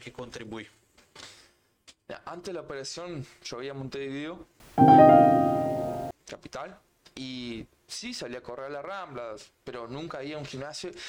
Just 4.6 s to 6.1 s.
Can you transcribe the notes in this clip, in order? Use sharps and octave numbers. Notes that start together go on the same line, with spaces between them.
C3 D#3 G5
G5
D#5
F5